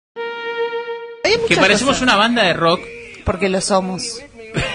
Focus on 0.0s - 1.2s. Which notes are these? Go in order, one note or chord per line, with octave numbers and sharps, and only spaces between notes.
A#4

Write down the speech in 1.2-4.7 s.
Que parecemos cosas. una banda de rock. porque lo somos.